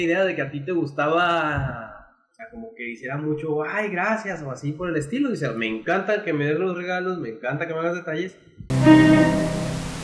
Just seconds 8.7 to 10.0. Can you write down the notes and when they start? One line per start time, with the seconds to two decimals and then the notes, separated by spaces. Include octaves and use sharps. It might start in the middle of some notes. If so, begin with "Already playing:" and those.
Already playing: C3 E3 G3
8.84 D#4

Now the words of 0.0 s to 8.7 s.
idea de que a ti te gustaba, o sea, como que hiciera mucho, ay, gracias, o así por el estilo. Dice, me encanta que me des los regalos, me encanta que me hagas detalles,